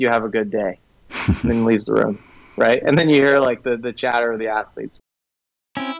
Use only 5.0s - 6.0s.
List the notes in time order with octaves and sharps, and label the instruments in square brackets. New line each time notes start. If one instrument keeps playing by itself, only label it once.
[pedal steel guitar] C4 C#4 [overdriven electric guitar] E4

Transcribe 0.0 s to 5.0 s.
you. Have a good day. And then leaves the room. Right. And then you hear like the, the chatter of the athletes